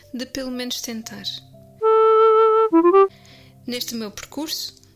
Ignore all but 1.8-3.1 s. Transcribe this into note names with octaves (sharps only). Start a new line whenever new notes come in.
A4
E4
F4
G4